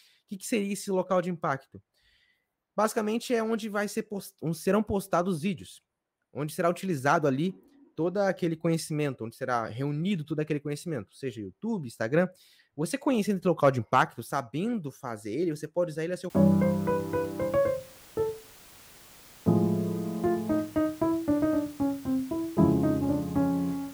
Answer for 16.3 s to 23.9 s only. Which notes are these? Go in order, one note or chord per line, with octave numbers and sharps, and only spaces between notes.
G2 E3 G3 C#5
C5
B4
B4
C5
C#5
C5
A4
A2 F3 G#3
F4
D#4
D#4
E4
D4
D#4
D4
C#4
C4
E4
F2 C#3 F3 G#3 E4
D#4
C#4
D4
C#4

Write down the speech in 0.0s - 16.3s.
que, que seria esse local de impacto? Basicamente é onde vai ser post... serão postados os vídeos, onde será utilizado ali todo aquele conhecimento, onde será reunido todo aquele conhecimento, seja YouTube, Instagram. Você conhecendo esse local de impacto, sabendo fazer ele, você pode usar ele a seu